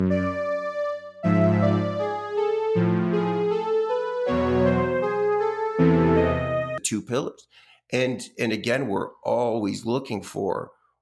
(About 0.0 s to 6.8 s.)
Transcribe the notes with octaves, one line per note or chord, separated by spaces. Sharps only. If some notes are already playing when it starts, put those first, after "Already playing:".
Already playing: F#2
D5
G#2 F3 E5
D5
G#4
A4
A2 F3
G#4
A4
B4
E2 B2 F#3 C#5
C5
G#4
A4
E2 C3 E3
D#5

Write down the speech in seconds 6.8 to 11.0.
two pillars. And, and again, we're always looking for,